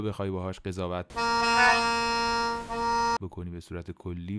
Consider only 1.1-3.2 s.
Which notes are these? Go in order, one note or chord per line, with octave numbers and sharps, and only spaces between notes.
A#3
A#3
B3
A#3
A#3